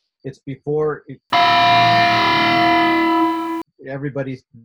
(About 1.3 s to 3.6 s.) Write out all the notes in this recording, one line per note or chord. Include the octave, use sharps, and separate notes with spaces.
E4 F5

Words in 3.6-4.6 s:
everybody's